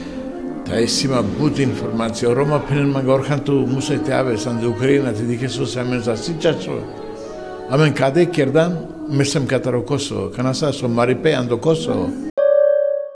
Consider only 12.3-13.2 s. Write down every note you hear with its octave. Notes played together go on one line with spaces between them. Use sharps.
C#5 D5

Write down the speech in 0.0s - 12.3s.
τα ίσημα μπούτη informacija, Ρώμα πριν μαγκόρχαν του μουσαι τεάβες, αν του Ουκρίνα, τη δίχε σου σε αμέν ζασίτσατσο, αμέν καδέ κερδάν, μεσέμ καταροκόσο, κανασάσο, μαριπέ, αν το κόσο,